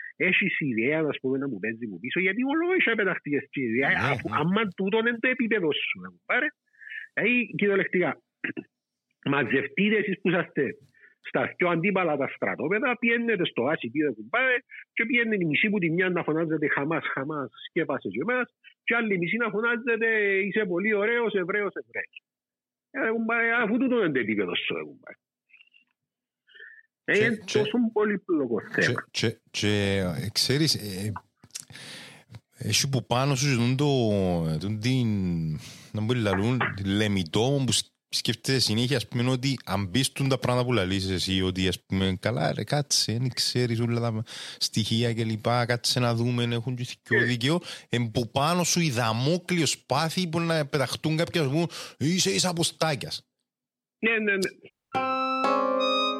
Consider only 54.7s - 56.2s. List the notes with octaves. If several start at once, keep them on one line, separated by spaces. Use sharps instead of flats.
C4 E6
G#3 C#4 C5 D5
D#6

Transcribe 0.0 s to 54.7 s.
Έχεις ιδέα, ας πούμε, να μου παίζεις μου πίσω, γιατί όλο είχε πεταχτεί στη ιδέα. Ναι, Αφού- ναι. Άμα τούτο είναι το επίπεδο σου, να μου πάρε. Δηλαδή, κυριολεκτικά, μαζευτείτε εσείς που είσαστε στα πιο αντίπαλα τα στρατόπεδα, πιένετε στο άσι πίδε κουμπάρε και πιένετε η μισή που τη μια να φωνάζετε Χαμάς, Χαμάς, σκέπασε και εμάς και άλλη μισή να φωνάζετε είσαι πολύ ωραίος, Εβραίος, Εβραίος. Ε, κουμπάρε, αφού τούτο είναι το επίπεδο σου, ε, κουμπάρε. Ε, Και- Είναι και- τόσο πολύπλοκο Και, θέμα. και, και ε, ξέρεις, ε, έχει που πάνω σου ζητούν το, τον την, να μπορεί να λαλούν, λεμιτό που σκ- σκέφτεσαι συνέχεια, ας πούμε, ότι αν μπεις τούν τα πράγματα που λαλείς εσύ, ότι ας πούμε, καλά ρε, κάτσε, δεν ξέρεις όλα τα στοιχεία και λοιπά, κάτσε να δούμε, έχουν και πιο δίκαιο, εν που πάνω σου η δαμόκλειο σπάθη που να πεταχτούν κάποια που είσαι εις αποστάκιας. Ναι, ναι, ναι.